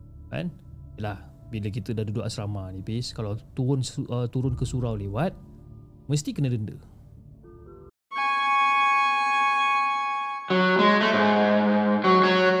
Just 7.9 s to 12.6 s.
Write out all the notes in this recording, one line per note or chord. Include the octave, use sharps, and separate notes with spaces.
G#5 C#6
F#3
G#3
A3
G#2
F#3
F#3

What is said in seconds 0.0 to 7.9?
Kan? Yelah Bila kita dah duduk asrama ni Fiz Kalau turun uh, turun ke surau lewat Mesti kena denda